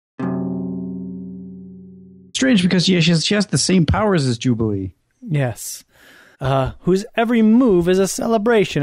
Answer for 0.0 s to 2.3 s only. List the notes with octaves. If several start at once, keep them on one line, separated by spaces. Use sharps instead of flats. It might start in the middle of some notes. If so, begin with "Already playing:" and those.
F#2 C3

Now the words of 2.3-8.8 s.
strange because yeah, she has, she has the same powers as Jubilee. Yes. Uh, whose every move is a celebration.